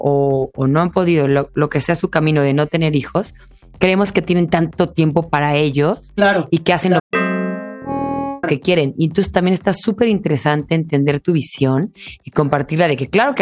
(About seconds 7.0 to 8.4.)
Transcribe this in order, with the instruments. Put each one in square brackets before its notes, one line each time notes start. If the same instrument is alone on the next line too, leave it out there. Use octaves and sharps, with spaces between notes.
[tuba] F#3 [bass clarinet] G#3 [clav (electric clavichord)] C4 E5 [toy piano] A4 D#6
[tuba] E1 [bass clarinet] C#4